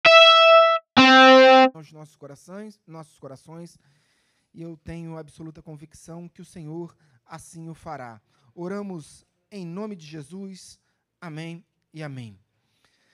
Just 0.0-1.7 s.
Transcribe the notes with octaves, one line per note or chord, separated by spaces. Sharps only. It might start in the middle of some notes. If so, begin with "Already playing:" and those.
E5
C4